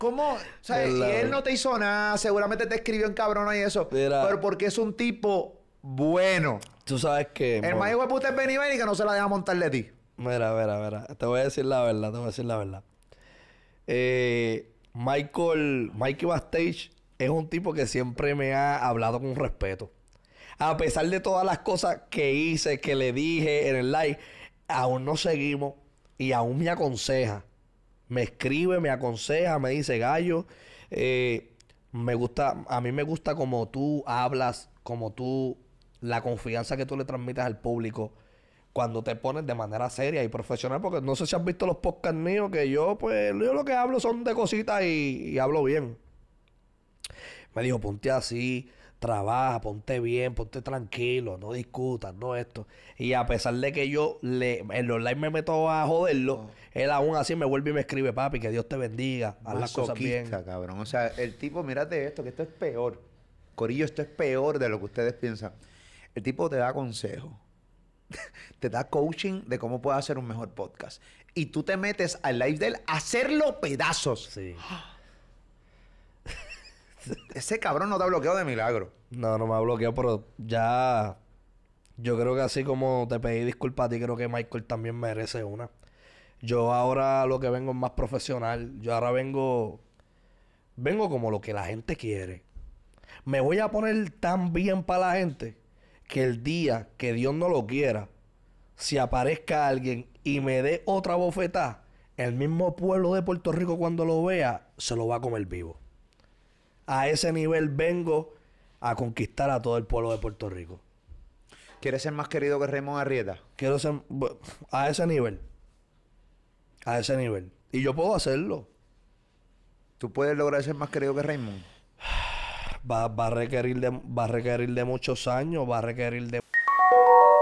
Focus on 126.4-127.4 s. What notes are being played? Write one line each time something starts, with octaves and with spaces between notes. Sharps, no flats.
A#6
C#6
F#5
B4
A#5
D5